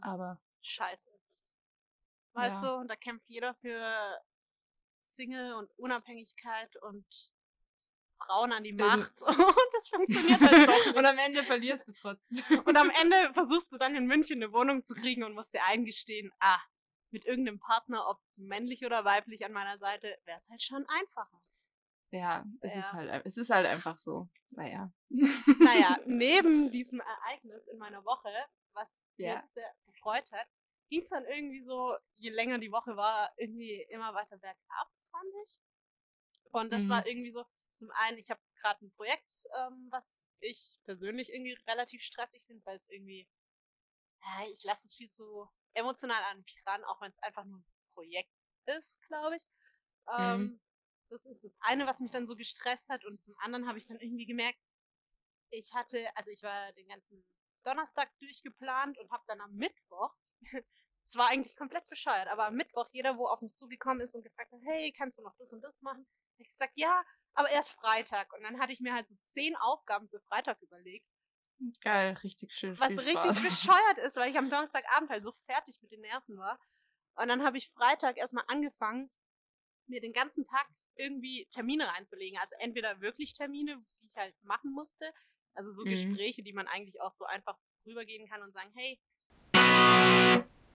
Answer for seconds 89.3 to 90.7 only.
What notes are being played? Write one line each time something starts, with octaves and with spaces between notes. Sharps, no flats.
F#3 B3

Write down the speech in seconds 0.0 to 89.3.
Aber. Scheiße. Weißt ja. du, da kämpft jeder für Single und Unabhängigkeit und Frauen an die Macht und das funktioniert halt doch nicht. Und am Ende verlierst du trotzdem. Und am Ende versuchst du dann in München eine Wohnung zu kriegen und musst dir eingestehen, ah, mit irgendeinem Partner, ob männlich oder weiblich an meiner Seite, wäre es halt schon einfacher. Ja, es ja. ist halt, es ist halt einfach so. Naja. Naja, neben diesem Ereignis in meiner Woche, was ja. mich sehr gefreut hat, ging es dann irgendwie so, je länger die Woche war, irgendwie immer weiter bergab, fand ich. Und das mhm. war irgendwie so, zum einen, ich habe gerade ein Projekt, ähm, was ich persönlich irgendwie relativ stressig finde, weil es irgendwie, äh, ich lasse es viel zu emotional an mich ran, auch wenn es einfach nur ein Projekt ist, glaube ich. Ähm, mhm. Das ist das eine, was mich dann so gestresst hat. Und zum anderen habe ich dann irgendwie gemerkt, ich hatte, also ich war den ganzen Donnerstag durchgeplant und habe dann am Mittwoch, es war eigentlich komplett bescheuert, aber am Mittwoch jeder, wo auf mich zugekommen ist und gefragt hat, hey, kannst du noch das und das machen? Ich gesagt, ja, aber erst Freitag. Und dann hatte ich mir halt so zehn Aufgaben für Freitag überlegt. Geil, richtig schön. Was richtig bescheuert ist, weil ich am Donnerstagabend halt so fertig mit den Nerven war. Und dann habe ich Freitag erstmal angefangen, mir den ganzen Tag irgendwie Termine reinzulegen. Also entweder wirklich Termine, die ich halt machen musste, also so mhm. Gespräche, die man eigentlich auch so einfach rübergehen kann und sagen, hey,